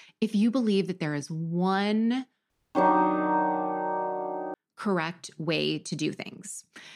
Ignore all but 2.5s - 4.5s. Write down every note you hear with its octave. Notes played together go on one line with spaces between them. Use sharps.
D#3 F#3 D4 D#4